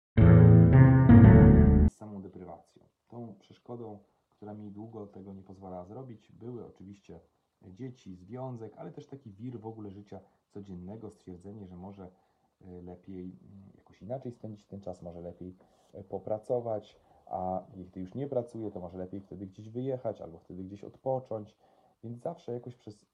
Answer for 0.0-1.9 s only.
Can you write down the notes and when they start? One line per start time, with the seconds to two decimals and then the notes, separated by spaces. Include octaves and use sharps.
0.18 E2 A2
0.73 C3
1.09 F#1 A2 A#3
1.24 E1 D2 F#3 A3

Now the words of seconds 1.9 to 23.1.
z samą deprywacją. Tą przeszkodą, która mi długo tego nie pozwalała zrobić, były oczywiście dzieci, związek, ale też taki wir w ogóle życia codziennego, stwierdzenie, że może e, lepiej mm, jakoś inaczej spędzić ten czas, może lepiej e, popracować, a gdy już nie pracuję, to może lepiej wtedy gdzieś wyjechać albo wtedy gdzieś odpocząć. Więc zawsze jakoś przez